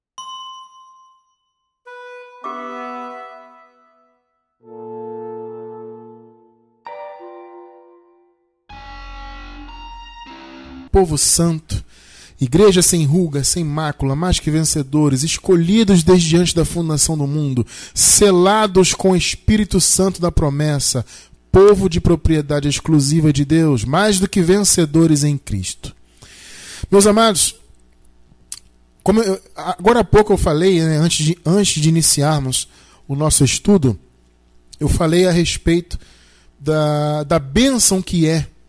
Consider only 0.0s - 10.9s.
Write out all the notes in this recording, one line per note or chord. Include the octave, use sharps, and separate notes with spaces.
C6
B4
B3 G4 E5 D6
A#2 A4
B4 D5 G5 A#5
F4
F1 E2 D4 G#5
A#5
C4 E4
C#2